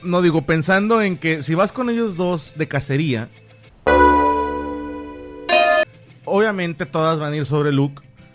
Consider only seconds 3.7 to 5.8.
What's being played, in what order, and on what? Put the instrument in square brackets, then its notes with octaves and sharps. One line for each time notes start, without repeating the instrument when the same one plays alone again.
[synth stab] D2 B4
[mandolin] F4 D#5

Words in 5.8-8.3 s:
obviamente todas van a ir sobre Luke,